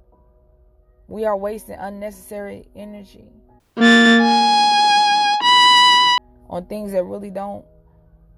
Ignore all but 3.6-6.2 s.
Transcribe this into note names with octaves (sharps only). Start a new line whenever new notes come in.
A#3 A6
G#5
B5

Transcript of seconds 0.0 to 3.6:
We are wasting unnecessary energy